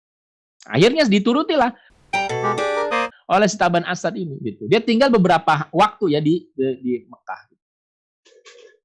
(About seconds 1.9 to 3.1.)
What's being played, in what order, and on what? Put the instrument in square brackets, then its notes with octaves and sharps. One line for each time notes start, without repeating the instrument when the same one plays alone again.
[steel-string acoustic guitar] G3 A#5 [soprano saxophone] G5
[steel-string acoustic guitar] B2 [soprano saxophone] A4
[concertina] G#3 G4
[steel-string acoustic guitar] D4 G#4 [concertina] G4 D6
[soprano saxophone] A#4
[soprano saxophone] A#3 [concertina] C5 D5 D#6